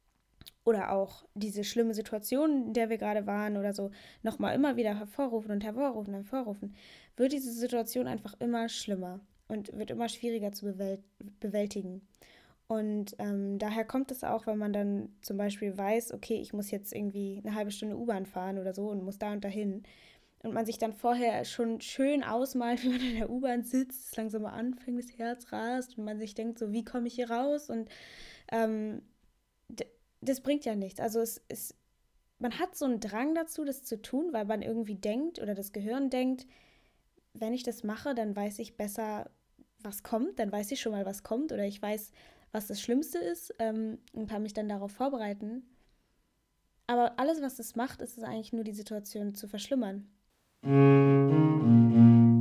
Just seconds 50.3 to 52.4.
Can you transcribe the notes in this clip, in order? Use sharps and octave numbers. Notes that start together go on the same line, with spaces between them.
C#3
D#3
A#2
A#2